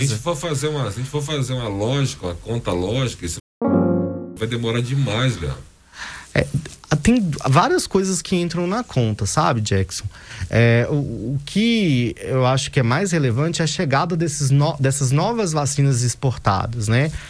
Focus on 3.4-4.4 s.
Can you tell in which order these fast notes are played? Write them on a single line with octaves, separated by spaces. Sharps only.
A#3 C#4 G2 C4 F3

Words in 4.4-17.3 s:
vai demorar demais, Leandro. É, tem várias coisas que entram na conta, sabe, Jackson? É, o, o que eu acho que é mais relevante é a chegada desses no- dessas novas vacinas exportadas, né?